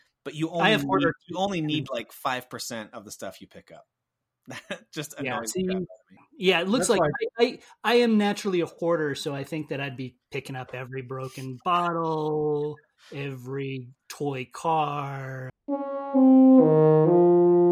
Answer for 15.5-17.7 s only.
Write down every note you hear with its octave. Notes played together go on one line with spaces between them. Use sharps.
C#4
C4
D#3
F3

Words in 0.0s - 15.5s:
but you only have need, ordered- you only need like five percent of the stuff you pick up. Just Yeah, see, the crap out of me. Yeah, it looks That's like I, I, I am naturally a hoarder, so I think that I'd be picking up every broken bottle, every toy car.